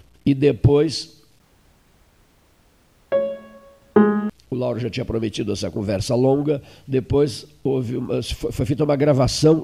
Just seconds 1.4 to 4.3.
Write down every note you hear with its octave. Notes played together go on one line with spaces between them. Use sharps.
C#5
G#3